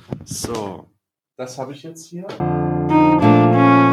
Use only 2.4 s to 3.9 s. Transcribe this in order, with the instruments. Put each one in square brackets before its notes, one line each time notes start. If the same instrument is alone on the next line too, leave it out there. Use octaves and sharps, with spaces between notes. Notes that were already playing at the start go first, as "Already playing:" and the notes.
Already playing: [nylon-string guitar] F2 D3 F3
[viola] D#4
[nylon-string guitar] A#2 F3 A3 [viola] D4
[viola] C#4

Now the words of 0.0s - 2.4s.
So, das habe ich jetzt hier.